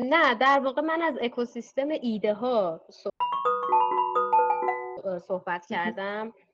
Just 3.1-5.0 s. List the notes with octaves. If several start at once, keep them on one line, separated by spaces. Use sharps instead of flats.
B5
C#6
B4 D#6
C#6
F#4 A5
B5
F#4
B5
B4 D#6
A5
B4
G#5
F#4
F#5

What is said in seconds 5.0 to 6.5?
صحبت کردم.